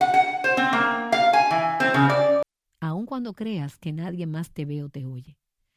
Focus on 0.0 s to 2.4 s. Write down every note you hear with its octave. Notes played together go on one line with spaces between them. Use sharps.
F#5
F#5
C5
C4
A#3
F5
G#5
E3
C4
C#3
D5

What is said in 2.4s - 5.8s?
aun cuando creas que nadie más te ve o te oye.